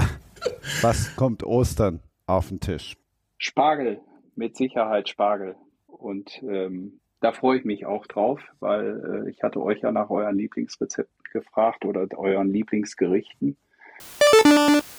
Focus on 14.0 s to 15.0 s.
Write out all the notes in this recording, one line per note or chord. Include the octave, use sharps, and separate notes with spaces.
D5
A4
D4